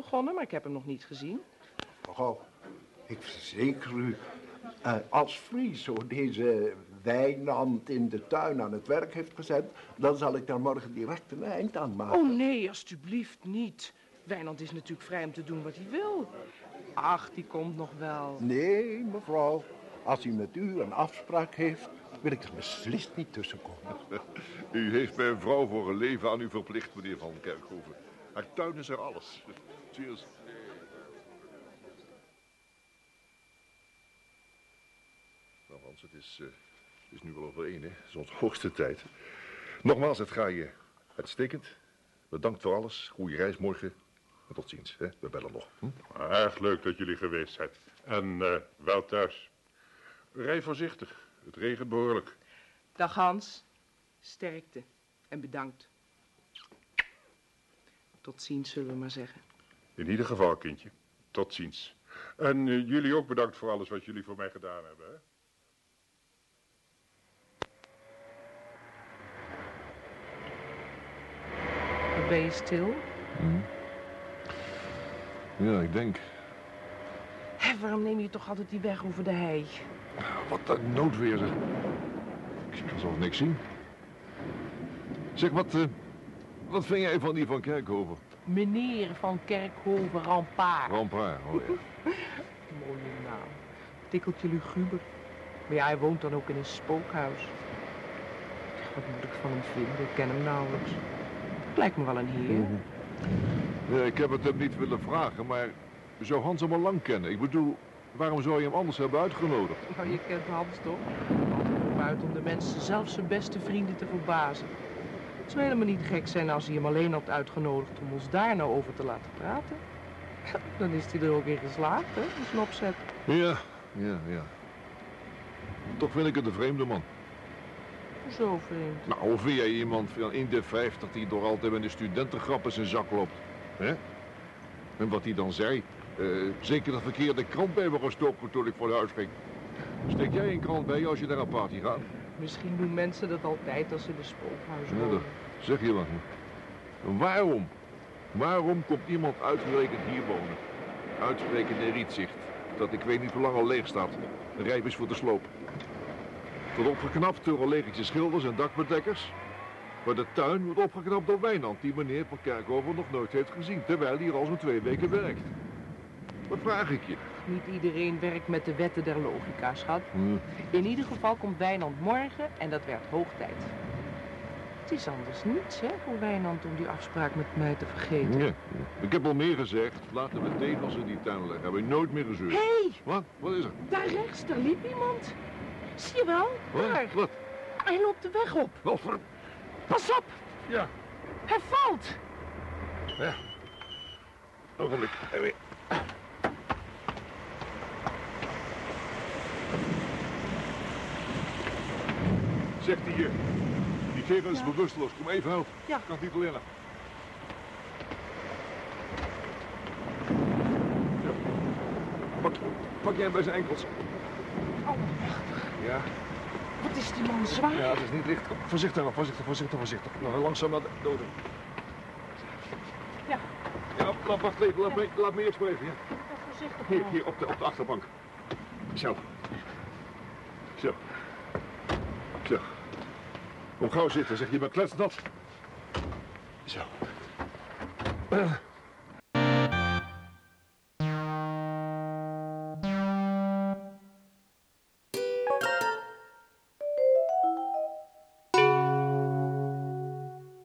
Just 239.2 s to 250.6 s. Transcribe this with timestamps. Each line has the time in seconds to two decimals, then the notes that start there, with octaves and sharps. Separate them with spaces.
239.35 C3 A#3 D4
239.72 F2 G5 D6
241.00 D#3
242.83 G3
245.14 G4 B4
245.47 C#5 G#5
245.61 C5 F5 A#5 F6 G6
245.81 A4
246.81 D5
246.98 C5
247.15 E5
247.29 F#5
247.43 E4
247.57 G5
247.74 D#5
248.54 C#3 F#4 G#4 F#5 B5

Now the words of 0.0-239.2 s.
begonnen, maar ik heb hem nog niet gezien. Mevrouw, ik verzeker u, eh, als Friso deze wijnand in de tuin aan het werk heeft gezet, dan zal ik daar morgen direct een eind aan maken. Oh nee, alstublieft niet. Wijnand is natuurlijk vrij om te doen wat hij wil. Ach, die komt nog wel. Nee, mevrouw, als u met u een afspraak heeft, wil ik er beslist niet tussenkomen. U heeft mijn vrouw voor een leven aan u verplicht, meneer Van Kerkhoven. Haar tuin is er alles. Cheers. Nou Hans, het is, eh, het is nu wel over één, hè. Het is onze hoogste tijd. Nogmaals, het gaat je uitstekend. Bedankt voor alles. Goeie reis morgen. En tot ziens, hè. We bellen nog. Hm? Erg leuk dat jullie geweest zijn. En eh, wel thuis. Rij voorzichtig. Het regent behoorlijk. Dag Hans. Sterkte. En bedankt. Tot ziens, zullen we maar zeggen. In ieder geval, kindje. Tot ziens. En eh, jullie ook bedankt voor alles wat jullie voor mij gedaan hebben. Hè? Ben je stil? Ja, ik denk. Hé, waarom neem je toch altijd die weg over de hei? Wat een noodweer. Ik kan zelfs niks zien. Zeg, wat, eh, wat vind jij van die van Kerkhoven? Meneer van Kerkhoven Rampaar. Rampaar, oh ja. Mooie naam. Tikkeltje luguber. Maar ja, hij woont dan ook in een spookhuis. Wat moet ik van hem vinden? Ik ken hem nauwelijks. Het lijkt me wel een heer. Ja, ik heb het hem niet willen vragen, maar zou Hans hem al lang kennen? Ik bedoel, waarom zou je hem anders hebben uitgenodigd? Nou, je kent Hans toch? Altijd op uit om de mensen, zelfs zijn beste vrienden, te verbazen. Het zou helemaal niet gek zijn als hij hem alleen had uitgenodigd om ons daar nou over te laten praten. Dan is hij er ook in geslaagd, hè, als een opzet. Ja, ja, ja. Toch vind ik het een vreemde man. Zo vreemd. Nou, of vind jij iemand van in de 50 die door altijd met een studentengrap in zijn zak loopt? hè? En wat hij dan zei, eh, zeker de verkeerde krant bij me gestoken toen ik voor huis ging. Steek jij een krant bij als je naar een party gaat? Misschien doen mensen dat altijd als ze in een spookhuis wonen. zeg je wat. Waarom? Waarom komt iemand uitgerekend hier wonen? Uitgerekend in Rietzicht. Dat ik weet niet hoe lang al leeg staat. Rijp is voor de sloop. Tot opgeknapt door allergische schilders en dakbedekkers. Maar de tuin wordt opgeknapt door Wijnand, die meneer van Kerkhoven nog nooit heeft gezien. Terwijl hij hier al zo'n twee weken werkt. Wat vraag ik je? Niet iedereen werkt met de wetten der logica, schat. Hm. In ieder geval komt Wijnand morgen en dat werd hoog tijd. Het is anders niets, hè, voor Wijnand om die afspraak met mij te vergeten. Ja, ik heb al meer gezegd. Laten we tegels in die tuin leggen. Hebben we nooit meer gezeurd. Hé, hey, Wat? Wat is er? daar rechts, daar liep iemand. Zie je wel? Wat? Daar. Wat? Hij loopt de weg op. Wat voor... Pas op, Ja. hij valt. Ja. Ogenblik. Even. Zegt die hier. Die kerel is bewusteloos. Kom even helpen. Ja. Kan het niet alleen. Ja. Pak, pak jij hem bij zijn enkels. Oh, Ja. wat is die man zwaar? Ja, het is niet licht. Voorzichtig, voorzichtig, voorzichtig, voorzichtig. Nog langzaam naar de doden. Ja, Ja, laat, wacht even, laat, me, laat me eerst maar even. Ja. ja, voorzichtig. Hier, nou. hier, op de, op de achterbank. Zo. Kom gauw zitten, zeg je bent kletsnat. Zo.